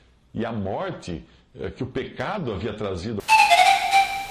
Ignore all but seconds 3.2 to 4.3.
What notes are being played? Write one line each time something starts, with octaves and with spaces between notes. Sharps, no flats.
A5
G#5
F5
F#5
G5
G5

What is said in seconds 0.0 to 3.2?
e a morte eh, que o pecado havia trazido